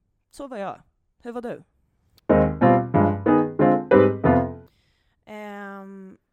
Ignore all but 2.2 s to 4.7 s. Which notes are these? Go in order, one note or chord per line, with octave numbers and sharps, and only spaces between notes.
D#2 D#3 G#3 C4 D#4
B2 G3 C4 F4
G2 F3 G#3
D#3 B3 D#4 G#4
D3 G#3 C4 F4
G#2 G3 C4 G4 B4
F2 C3 F3 B3 F4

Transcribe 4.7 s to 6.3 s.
Ehm,